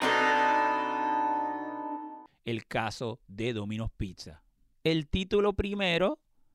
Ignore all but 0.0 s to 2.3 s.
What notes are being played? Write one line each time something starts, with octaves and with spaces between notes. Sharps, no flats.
B2 C4 D4 D#4 A4 A#5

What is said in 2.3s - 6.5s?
el caso de Domino's Pizza. El título primero